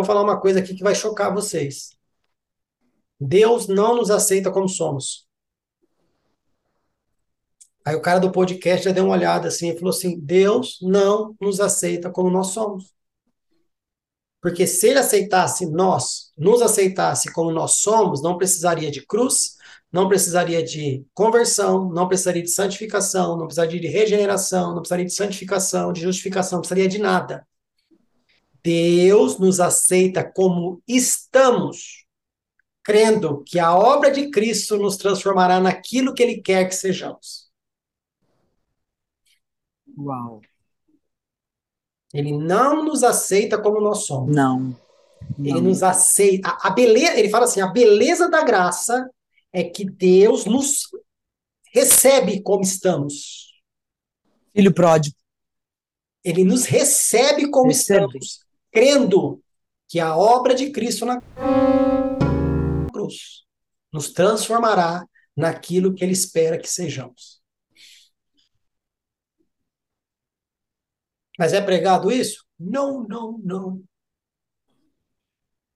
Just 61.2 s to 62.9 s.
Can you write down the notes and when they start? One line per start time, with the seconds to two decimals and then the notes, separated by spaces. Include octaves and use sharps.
61.38 C4 C#4
62.21 D#2 C#3 E3 C#4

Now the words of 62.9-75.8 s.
cruz nos transformará naquilo que ele espera que sejamos. Mas é pregado isso? Não, não, não.